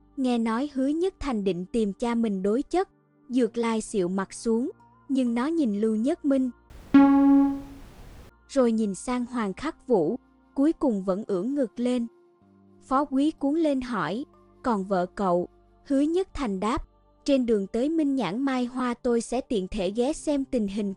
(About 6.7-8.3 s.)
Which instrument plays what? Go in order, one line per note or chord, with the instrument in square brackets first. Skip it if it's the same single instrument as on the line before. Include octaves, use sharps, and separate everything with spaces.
[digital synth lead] C#4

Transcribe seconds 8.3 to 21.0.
rồi nhìn sang Hoàng Khắc Vũ, cuối cùng vẫn ưỡn ngực lên. Phó quý cuốn lên hỏi, còn vợ cậu, hứa nhất thành đáp, trên đường tới Minh Nhãn Mai Hoa tôi sẽ tiện thể ghé xem tình hình